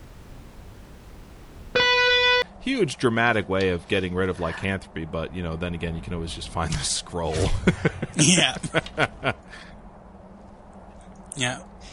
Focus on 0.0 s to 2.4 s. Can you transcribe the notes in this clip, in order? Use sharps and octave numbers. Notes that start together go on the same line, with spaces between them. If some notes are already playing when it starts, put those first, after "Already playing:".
B4 B5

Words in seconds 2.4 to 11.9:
huge dramatic way of getting rid of lycanthropy, but you know, then again, you can always just find the scroll. yeah. yeah.